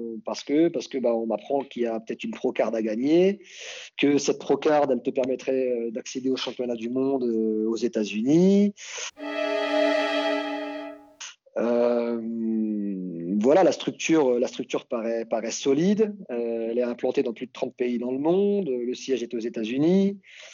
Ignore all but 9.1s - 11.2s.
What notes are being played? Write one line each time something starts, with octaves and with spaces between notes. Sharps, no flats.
D4 G#4 D#5 E5 G#5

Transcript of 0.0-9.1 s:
parce que parce que bah, on m'apprend qu'il y a peut-être une procard à gagner, que cette procard elle te permettrait euh, d'accéder au championnat du monde euh, aux États-Unis.